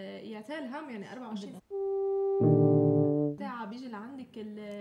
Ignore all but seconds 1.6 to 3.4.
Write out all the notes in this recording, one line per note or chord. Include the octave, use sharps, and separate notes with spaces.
G4
A#2 D3 D#3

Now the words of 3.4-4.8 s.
ساعة بيجي لعندك